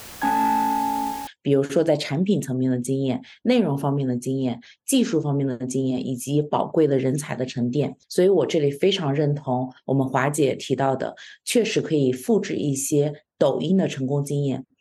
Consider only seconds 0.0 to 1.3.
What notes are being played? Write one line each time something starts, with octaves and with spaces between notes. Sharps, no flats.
A3 C#4 G#5 A5 G#6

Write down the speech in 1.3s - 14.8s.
比如说在产品层面的经验、内容方面的经验、技术方面的经验，以及宝贵的人才的沉淀。所以我这里非常认同我们华姐提到的，确实可以复制一些抖音的成功经验。